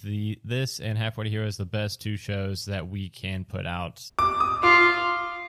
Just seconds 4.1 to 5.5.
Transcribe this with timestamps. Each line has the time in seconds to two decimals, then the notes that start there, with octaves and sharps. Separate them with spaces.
4.19 D6
4.40 D#6
4.63 F4 D6